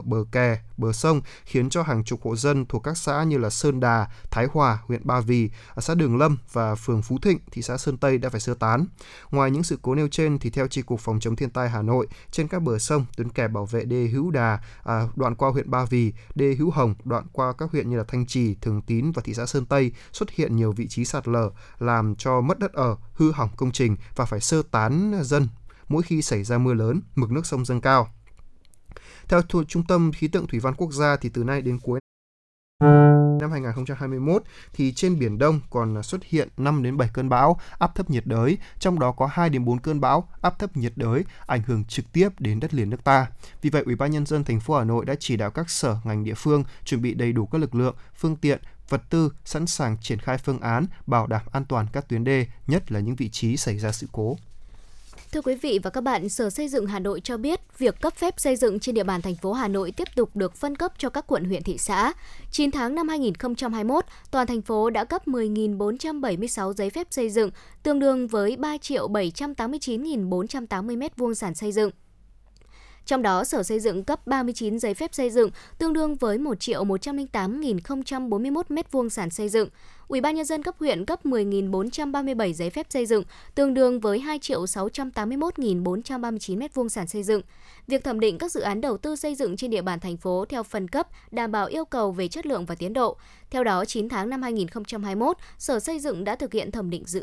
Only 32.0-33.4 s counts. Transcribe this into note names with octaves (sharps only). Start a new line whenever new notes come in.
D3